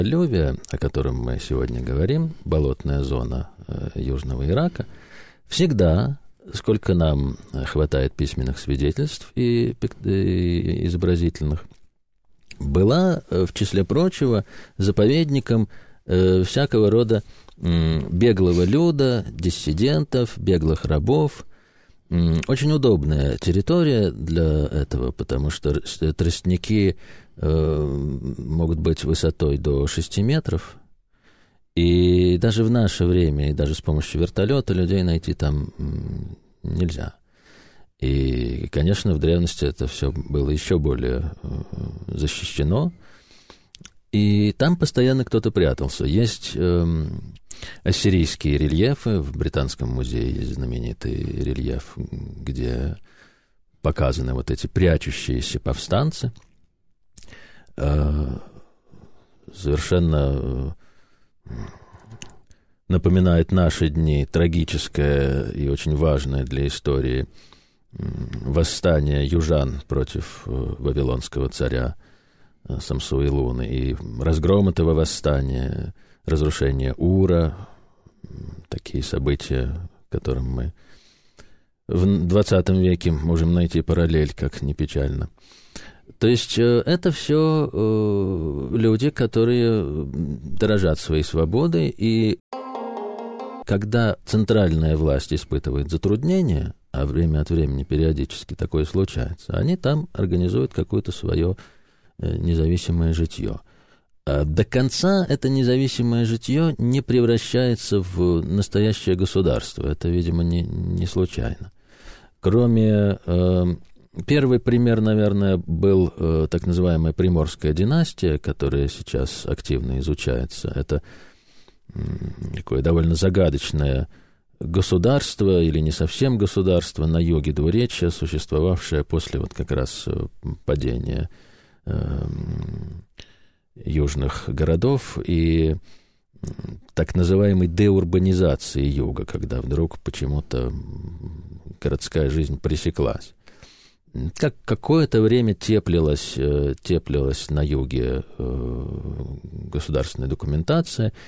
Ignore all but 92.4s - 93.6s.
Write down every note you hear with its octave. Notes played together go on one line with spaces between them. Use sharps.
C4
A#3
G#3
A#3
C4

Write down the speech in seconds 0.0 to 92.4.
аллювия, о котором мы сегодня говорим, болотная зона э, южного Ирака, всегда, сколько нам хватает письменных свидетельств и, и изобразительных, была, э, в числе прочего, заповедником э, всякого рода э, беглого люда, диссидентов, беглых рабов– очень удобная территория для этого, потому что тростники э, могут быть высотой до 6 метров, и даже в наше время, и даже с помощью вертолета людей найти там нельзя. И, конечно, в древности это все было еще более э, защищено, и там постоянно кто-то прятался. Есть эм, ассирийские рельефы. В Британском музее есть знаменитый рельеф, где показаны вот эти прячущиеся повстанцы. Э, совершенно э, напоминает наши дни трагическое и очень важное для истории восстание южан против э, вавилонского царя Самсуилуны и разгром этого восстания, разрушение Ура, такие события, которым мы в 20 веке можем найти параллель, как не печально. То есть э, это все э, люди, которые дорожат своей свободой, и